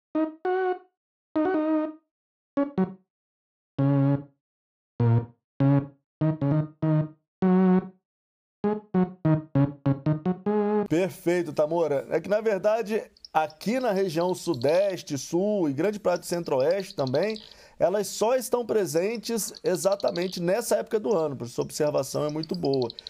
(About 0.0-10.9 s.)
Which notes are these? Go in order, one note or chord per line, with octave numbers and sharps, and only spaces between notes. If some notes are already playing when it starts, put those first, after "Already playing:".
D#4
F#4
D#4
F#4
D#4
C#4
F#3
C#3
A#2
C#3
D#3
C#3
D#3
D#3
F#3
G#3
F#3
D#3
C#3
C#3
D#3
F#3
G#3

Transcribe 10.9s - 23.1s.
Perfeito, Tamora. É que, na verdade, aqui na região sudeste, sul e grande parte do centro-oeste também, elas só estão presentes exatamente nessa época do ano, por sua observação é muito boa.